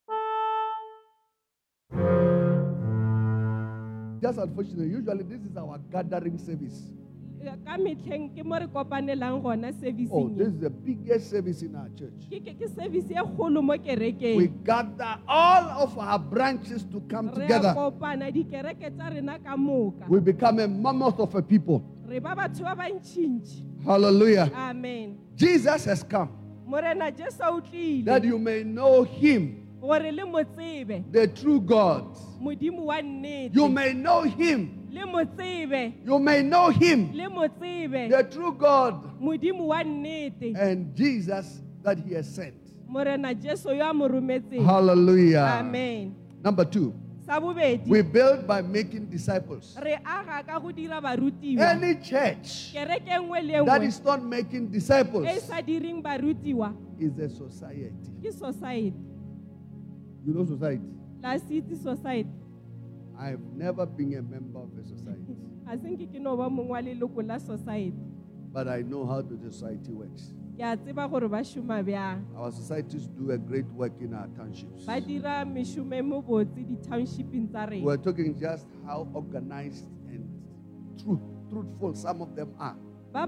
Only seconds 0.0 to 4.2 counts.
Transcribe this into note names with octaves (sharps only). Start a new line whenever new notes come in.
A4
F#2 C#3 F3
A2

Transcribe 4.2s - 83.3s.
just unfortunate. Usually, this is our gathering service. Ka metlheng ke mo re kopanelang gona Oh, this is the biggest service in our church. ke ke- ke service e kgolo mo We kerekeng gather all of our branches to come re a together. kopana dikereke tsa rena ka moka We become a mammoth of a people. re ba batho ba bantšhintšhi Hallelujah. amen Jesus has come morena jesu o tlile that you may know him, gore le mo tsebe the true God. modimo wa nnete You may know him. Le mo tsebe You may know him, le mo tsebe the true God, modimo wa nnete and Jesus that he has sent. morena jesu yo a mo rometseng Hallelujah. amen Number two, we build by making disciples. re aga ka go dira barutiwa Any church kereke nngwe le that is not making disciples sa direng barutiwa is a society. society You know society? la city society I've never been a member of a society, ga senke ke no ba mongwe wa leloko la society. But I know how the society works. ke a tseba gore ba šoma bjang. Our societies do a great work in our townships. ba dira mešomo e mobotse di-townshipeng tsa rena. We're talking just how organized and truth, truthful some of them are. ba